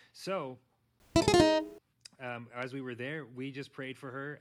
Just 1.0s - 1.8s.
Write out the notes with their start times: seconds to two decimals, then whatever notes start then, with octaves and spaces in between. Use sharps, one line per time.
1.16 E4
1.22 A4
1.28 G#4
1.34 F4
1.40 D#4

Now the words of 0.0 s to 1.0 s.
So,